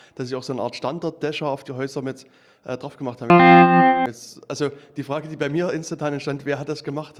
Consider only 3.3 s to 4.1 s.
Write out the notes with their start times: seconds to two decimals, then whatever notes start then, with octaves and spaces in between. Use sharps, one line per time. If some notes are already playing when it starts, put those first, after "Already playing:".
Already playing: F3 F4
3.39 C4